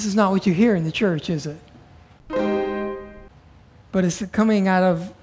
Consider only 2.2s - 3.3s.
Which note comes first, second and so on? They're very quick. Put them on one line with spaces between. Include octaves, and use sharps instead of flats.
D#4 C5 G#3 G4